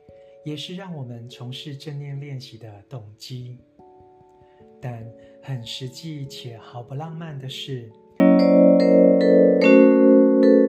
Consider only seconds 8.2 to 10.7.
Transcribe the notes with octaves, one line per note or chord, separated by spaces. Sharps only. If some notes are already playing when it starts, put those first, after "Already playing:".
Already playing: F#3 A#3 C#4 E4 C#5 D#5
C5 D5
A#4 C5
A4 B4
A3 C#4 F#4 A#4 C5
A4 B4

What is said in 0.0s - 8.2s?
也是让我们从事正念练习的动机。但很实际且毫不浪漫的是，